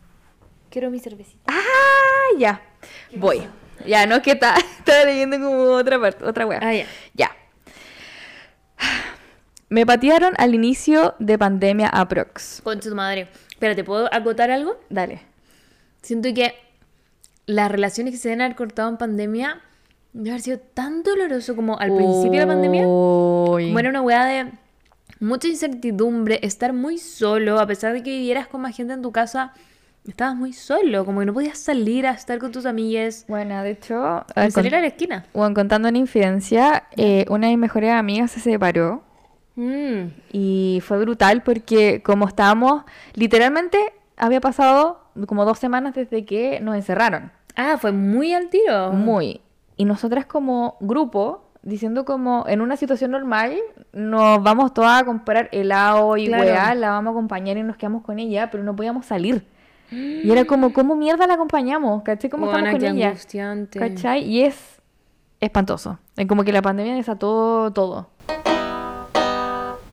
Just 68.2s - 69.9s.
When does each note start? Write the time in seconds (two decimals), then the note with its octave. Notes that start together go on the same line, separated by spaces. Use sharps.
68.29 D#4
68.46 G3 B3 D#4 E4
69.15 G3 B3 D#4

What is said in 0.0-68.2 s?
Quiero mi cervecita. Ah, ya. Voy. Ya, no es que estaba leyendo como otra parte, otra wea. Ah, ya. Ya. Me patearon al inicio de pandemia aprox. Concha tu madre. Espérate, ¿puedo acotar algo? Dale. Siento que las relaciones que se deben haber cortado en pandemia debe haber sido tan doloroso como al principio de la pandemia. Como era una weá de mucha incertidumbre, estar muy solo, a pesar de que vivieras con más gente en tu casa, estabas muy solo, como que no podías salir a estar con tus amigues, Bueno, de hecho, ni eh, salir con- a la esquina. bueno, contando una infidencia, eh, una de mis mejores amigas se separó Mm. Y fue brutal porque como estábamos, literalmente había pasado como dos semanas desde que nos encerraron. Ah, fue muy al tiro. Muy. Y nosotras como grupo, diciendo como en una situación normal, nos vamos todas a comprar helado y Claro. weá, la vamos a acompañar y nos quedamos con ella, pero no podíamos salir. Y era como, ¿cómo mierda la acompañamos? ¿Cachai? ¿Cómo estamos con qué ella? angustiante. ¿Cachai? Y es espantoso. Es como que la pandemia desató todo.